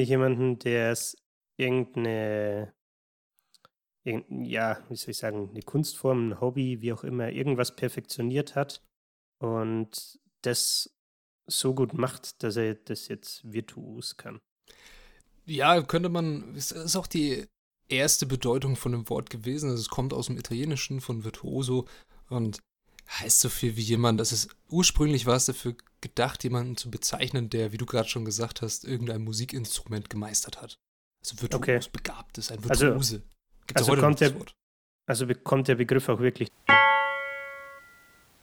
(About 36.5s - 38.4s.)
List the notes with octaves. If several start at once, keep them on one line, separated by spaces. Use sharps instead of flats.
C#5 G#5 A5 F6 B6 G7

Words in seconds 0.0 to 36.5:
ich jemanden, der es irgendeine ja, wie soll ich sagen, eine Kunstform, ein Hobby, wie auch immer, irgendwas perfektioniert hat und das so gut macht, dass er das jetzt virtuos kann. Ja, könnte man, es ist auch die erste Bedeutung von dem Wort gewesen. Also es kommt aus dem Italienischen von virtuoso und heißt so viel wie jemand, das ist ursprünglich war es dafür gedacht, jemanden zu bezeichnen, der, wie du gerade schon gesagt hast, irgendein Musikinstrument gemeistert hat. Also virtuos okay. begabt ist, ein also Virtuose. Also, also, kommt der, also kommt der Begriff auch wirklich